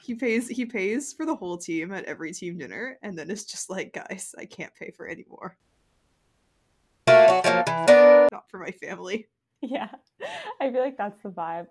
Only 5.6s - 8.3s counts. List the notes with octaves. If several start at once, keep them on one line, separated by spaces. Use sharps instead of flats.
A3 A#3 F4 F#4
F#3 F#4
F3 F#3 G#3 A#3
E3
B3 D4 A#4 D5